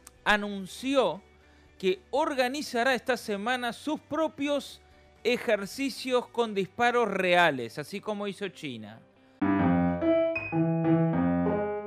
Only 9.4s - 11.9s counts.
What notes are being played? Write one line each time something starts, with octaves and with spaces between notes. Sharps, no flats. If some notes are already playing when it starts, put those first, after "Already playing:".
G2
F2
E4
D#7
E3
E3
F2
G#3